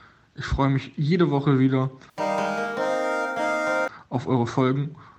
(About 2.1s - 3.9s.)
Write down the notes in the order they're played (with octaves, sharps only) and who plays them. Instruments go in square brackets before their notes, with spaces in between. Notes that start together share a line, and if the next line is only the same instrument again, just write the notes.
[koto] G3 [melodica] D#4 A#4 F5
[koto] G#3
A#3
[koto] C4 [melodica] D#4 A#4 F5
[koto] A#3 [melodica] D#4 A#4 F5
[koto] C4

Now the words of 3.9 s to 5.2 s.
auf eure Folgen